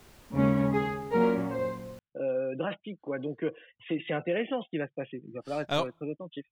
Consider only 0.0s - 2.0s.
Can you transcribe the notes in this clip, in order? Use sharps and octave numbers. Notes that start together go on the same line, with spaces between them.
D#2 C#3 G#3 C#4
G#4
A#2 F#3 C#4 A#4
C5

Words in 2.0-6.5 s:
euh, drastique quoi. Donc euh, c'est intéressant ce qui va se passer. Il va falloir être, Alors, très attentif.